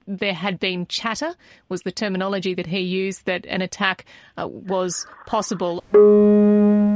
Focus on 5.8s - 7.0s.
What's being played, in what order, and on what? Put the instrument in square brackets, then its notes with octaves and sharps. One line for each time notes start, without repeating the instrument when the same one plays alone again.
[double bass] G#3 [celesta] G#4